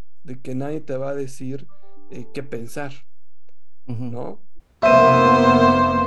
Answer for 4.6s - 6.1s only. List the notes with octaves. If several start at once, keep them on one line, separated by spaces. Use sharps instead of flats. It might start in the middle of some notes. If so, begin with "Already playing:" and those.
F1 A#3 B3 C5 E5 D#7